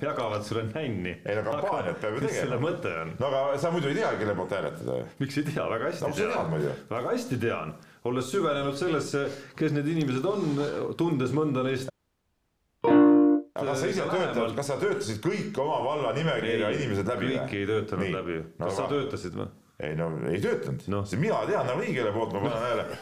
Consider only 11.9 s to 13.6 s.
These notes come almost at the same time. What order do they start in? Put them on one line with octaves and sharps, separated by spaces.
A#4 F4 D4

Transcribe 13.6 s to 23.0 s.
kas sa ise töötad, kas sa töötasid kõik oma valla nimekirja inimesed läbi? kõiki ei töötanud Nii. läbi, kas no, sa töötasid või? Ei no ei töötanud Noh. no., mina tean nagunii, kelle poolt ma panen hääle,